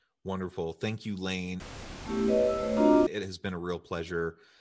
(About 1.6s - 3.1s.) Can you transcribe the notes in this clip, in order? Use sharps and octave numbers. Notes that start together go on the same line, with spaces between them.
A3 B3 C#4 E4 G4
B4 C#5 D#5
E6
A3 C5 C#5
C4 D4 F4 F#4 D#5 A#5